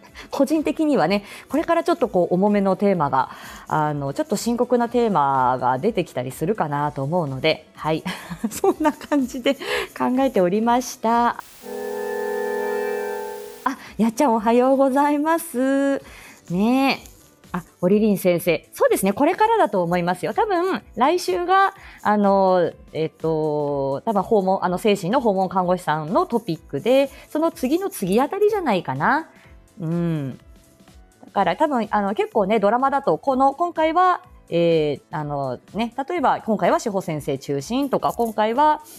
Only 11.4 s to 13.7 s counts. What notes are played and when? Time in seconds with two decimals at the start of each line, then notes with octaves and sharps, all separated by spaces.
11.64 G#3 B3 A#4 G5 A5